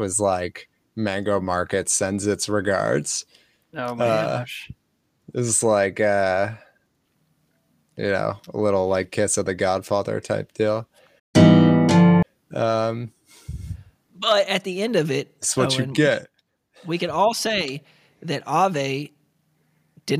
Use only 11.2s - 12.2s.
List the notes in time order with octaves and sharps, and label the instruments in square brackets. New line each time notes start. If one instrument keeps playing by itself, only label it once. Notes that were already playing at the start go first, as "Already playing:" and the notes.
[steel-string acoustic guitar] G#2 E3 G3 B3 D#4
G2 D3 F3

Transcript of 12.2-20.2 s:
Um, But at the end of it, it's what you Owen, get. we can all say that Aave did